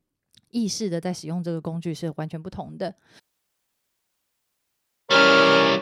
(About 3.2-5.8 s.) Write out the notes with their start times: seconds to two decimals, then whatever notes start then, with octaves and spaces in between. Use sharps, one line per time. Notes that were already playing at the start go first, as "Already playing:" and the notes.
5.11 E3 G3 C#4 A#4 C#5 F6